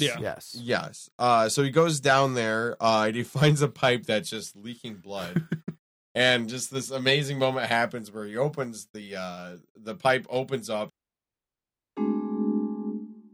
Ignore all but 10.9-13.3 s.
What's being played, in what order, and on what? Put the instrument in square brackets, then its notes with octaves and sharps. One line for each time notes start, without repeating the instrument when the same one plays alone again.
[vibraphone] G#3 A3 C4 D4 F#4 G#4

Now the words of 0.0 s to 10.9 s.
Yeah. Yes. Yes. Uh, so he goes down there uh, and he finds a pipe that's just leaking blood. And just this amazing moment happens where he opens the uh the pipe opens up